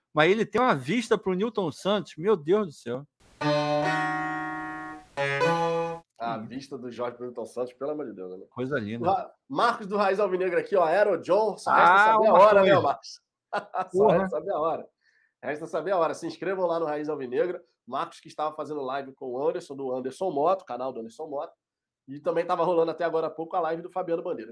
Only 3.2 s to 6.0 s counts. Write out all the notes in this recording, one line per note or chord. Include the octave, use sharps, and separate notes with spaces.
D3 D4
D#3 F#4
C#3
E3 B4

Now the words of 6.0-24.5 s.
A vista do Jorge Newton Santos, pelo amor de Deus. Né? Coisa linda. Marcos do Raiz Alvinegro aqui, ó. Aero John, só resta ah, saber a hora, né, Marcos? só resta saber a hora. Resta saber a hora. Se inscrevam lá no Raiz Alvinegra. Marcos, que estava fazendo live com o Anderson, do Anderson Moto, canal do Anderson Moto. E também estava rolando até agora há pouco a live do Fabiano Bandeira.